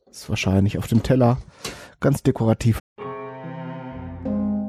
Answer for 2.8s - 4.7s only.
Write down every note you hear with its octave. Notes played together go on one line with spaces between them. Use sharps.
C3 G#4 A4 C#6
E3
A1 F2
G#3 C4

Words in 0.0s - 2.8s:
es wahrscheinlich auf dem Teller ganz dekorativ